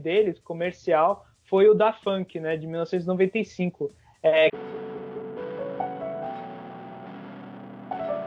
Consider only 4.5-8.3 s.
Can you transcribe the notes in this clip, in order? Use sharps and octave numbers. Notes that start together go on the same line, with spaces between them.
F#2 C#3 G3 B3 F#4 A4
A4
A4
A4
F#2 C#3 E3 G3 B4
C#5
F#5
E5
E2 B2 F#3 A3 G5
E2 B2 G3 C#4
C#3 F#3 A3 C#4 F#5
E5
D5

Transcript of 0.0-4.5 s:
deles, comercial, foi o da Funk, né? De 1995. É,